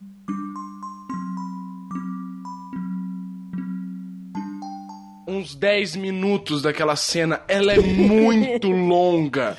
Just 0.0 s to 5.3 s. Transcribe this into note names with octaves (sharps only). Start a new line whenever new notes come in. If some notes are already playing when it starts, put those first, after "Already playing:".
Already playing: G3
G3 D4 D6
C6
C6
F#3 C4 C6
B5
F#3 C4 D6
B5
F#3 C4
F#3 C4
G3 D4 A5
G5
A5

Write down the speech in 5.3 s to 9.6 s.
uns 10 minutos daquela cena. Ela é muito longa,